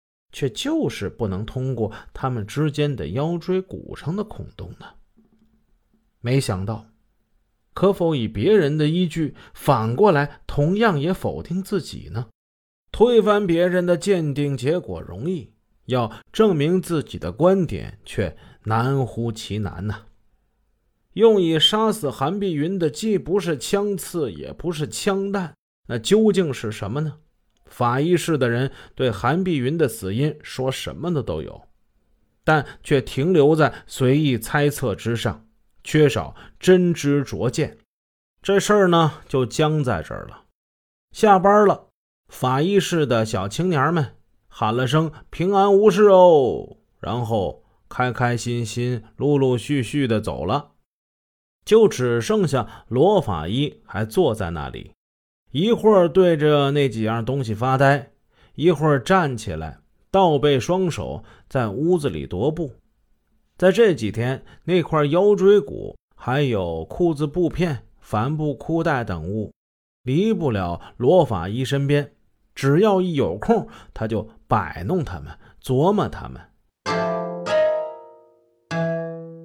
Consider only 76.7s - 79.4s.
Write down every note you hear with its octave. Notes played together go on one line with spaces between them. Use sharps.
F3 E4 G4 A4 C5
A#4 D#5 E5 G#5 A#5 B5
E3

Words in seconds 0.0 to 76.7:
却就是不能通过他们之间的腰椎骨上的孔洞呢？没想到，可否以别人的依据反过来同样也否定自己呢？推翻别人的鉴定结果容易，要证明自己的观点却难乎其难呐！用以杀死韩碧云的既不是枪刺，也不是枪弹，那究竟是什么呢？法医室的人对韩碧云的死因说什么的都有，但却停留在随意猜测之上，缺少真知灼见。这事儿呢，就僵在这儿了。下班了，法医室的小青年们喊了声“平安无事哦”，然后开开心心、陆陆续续的走了。就只剩下罗法医还坐在那里，一会儿对着那几样东西发呆，一会儿站起来倒背双手在屋子里踱步。在这几天，那块腰椎骨还有裤子布片、帆布裤带等物，离不了罗法医身边。只要一有空，他就摆弄他们，琢磨他们。